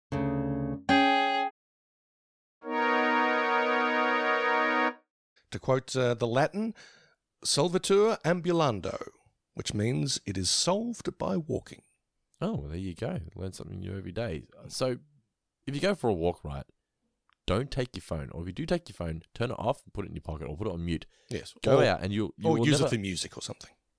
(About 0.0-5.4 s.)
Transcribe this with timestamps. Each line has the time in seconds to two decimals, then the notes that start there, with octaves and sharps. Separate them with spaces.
0.12 D2 C#3
0.89 C#4 G#4 G5
2.64 B3 D#4 A#4 C#5